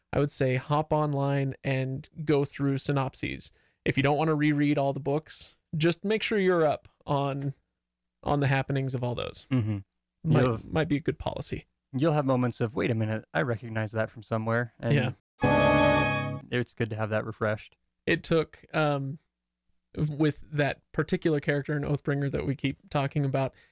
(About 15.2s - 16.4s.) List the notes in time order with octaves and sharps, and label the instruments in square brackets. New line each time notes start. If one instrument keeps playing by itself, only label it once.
[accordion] D2 D4 [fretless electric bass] G#2 C#3 B3 [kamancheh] D#5 C#6 [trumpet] G#5